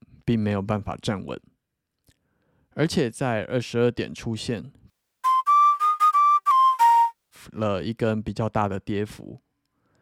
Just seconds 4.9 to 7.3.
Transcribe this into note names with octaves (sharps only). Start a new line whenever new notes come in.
C6
D6
D#6
D#6
D6
D6
C6
A#5